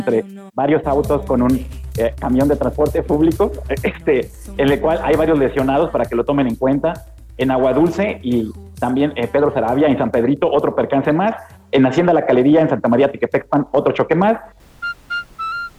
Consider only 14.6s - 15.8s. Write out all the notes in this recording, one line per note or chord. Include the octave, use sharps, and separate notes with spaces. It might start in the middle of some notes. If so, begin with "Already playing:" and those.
F6
F6
E6
F6